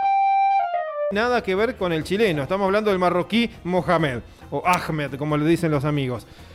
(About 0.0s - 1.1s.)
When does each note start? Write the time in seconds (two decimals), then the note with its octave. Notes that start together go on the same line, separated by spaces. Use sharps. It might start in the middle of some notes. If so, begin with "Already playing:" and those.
Already playing: G5
0.50 G5
0.59 F5
0.74 D#5
0.88 D5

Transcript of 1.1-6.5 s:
nada que ver con el chileno. Estamos hablando del marroquí Mohamed, o Ahmed, como le dicen los amigos.